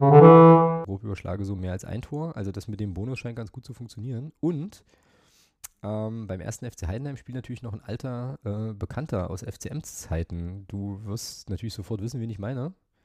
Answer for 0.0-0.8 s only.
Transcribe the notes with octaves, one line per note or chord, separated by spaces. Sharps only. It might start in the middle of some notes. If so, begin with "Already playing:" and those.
C#3
D3
E3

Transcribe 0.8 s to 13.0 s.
grob überschlage, so mehr als ein Tor. Also das mit dem Bonus scheint ganz gut zu funktionieren. Und ähm, beim ersten FC Heidenheim spielt natürlich noch ein alter äh, Bekannter aus FCM-Zeiten. Du wirst natürlich sofort wissen, wen ich meine.